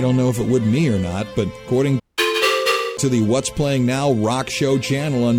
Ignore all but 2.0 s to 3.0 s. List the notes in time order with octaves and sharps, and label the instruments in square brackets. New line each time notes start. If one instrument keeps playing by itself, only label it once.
[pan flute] F4 [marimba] A4
[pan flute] F4
[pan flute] G4 [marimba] C5
[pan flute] G4 [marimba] A#4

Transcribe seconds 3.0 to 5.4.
to the What's Playing Now Rock Show channel on